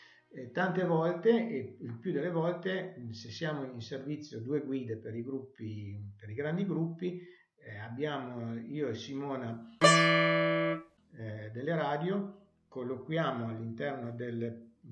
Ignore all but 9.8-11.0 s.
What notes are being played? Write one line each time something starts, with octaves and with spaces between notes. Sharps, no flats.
E3 D5